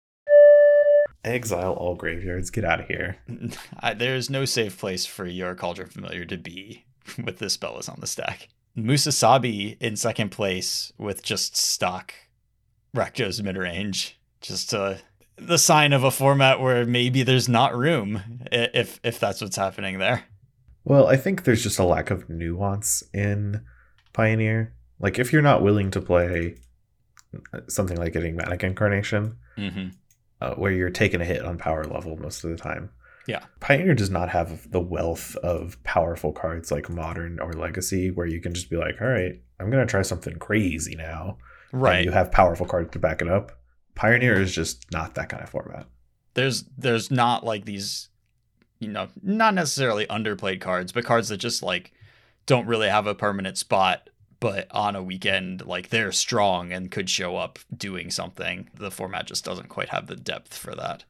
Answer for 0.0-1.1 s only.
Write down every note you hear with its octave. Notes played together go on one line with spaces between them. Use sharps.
D5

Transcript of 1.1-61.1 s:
Exile all graveyards. Get out of here. I, there's no safe place for your Cauldron Familiar to be with this spell is on the stack. Musasabi in second place with just stock Rakdos mid range. Just uh, the sign of a format where maybe there's not room if if that's what's happening there. Well, I think there's just a lack of nuance in Pioneer. Like, if you're not willing to play something like Enigmatic Incarnation, Mm-hmm. uh, where you're taking a hit on power level most of the time, Yeah. Pioneer does not have the wealth of powerful cards like Modern or Legacy, where you can just be like, all right, I'm going to try something crazy now. and Right. you have powerful cards to back it up. Pioneer is just not that kind of format. there's there's not like these you know not necessarily underplayed cards but cards that just like don't really have a permanent spot, but on a weekend, like they're strong and could show up doing something. The format just doesn't quite have the depth for that.